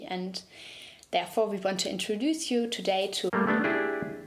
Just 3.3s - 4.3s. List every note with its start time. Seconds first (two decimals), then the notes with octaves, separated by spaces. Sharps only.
3.33 G3 A3 A#3
3.47 A3 B3 D4
3.64 D4 E4 G4 G#4